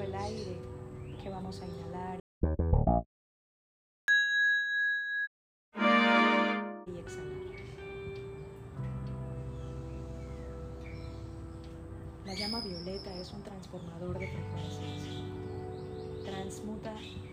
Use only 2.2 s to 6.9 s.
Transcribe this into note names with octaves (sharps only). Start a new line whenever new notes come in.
D#2
E2
D1
A#1
G#6
G#3 A#3 D#4 F4 A#4 D5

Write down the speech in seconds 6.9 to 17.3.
y exhalar. La llama violeta es un transformador de frecuencias. Transmuta,